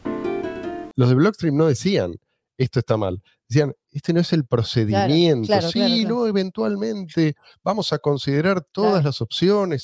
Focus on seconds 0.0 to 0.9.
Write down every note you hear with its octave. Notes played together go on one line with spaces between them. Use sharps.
C3 F3 A3 D4
F4 G4
E4 F#4
F#4
D#4 F4